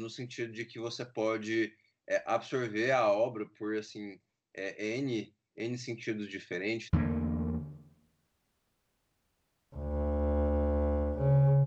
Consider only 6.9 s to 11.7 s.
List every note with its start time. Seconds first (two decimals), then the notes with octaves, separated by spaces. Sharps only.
6.93 E2 D3 A3 A#3
9.76 D2
11.18 C#3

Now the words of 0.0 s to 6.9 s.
no sentido de que você pode é, absorver a obra por, assim, é, N, N sentidos diferentes,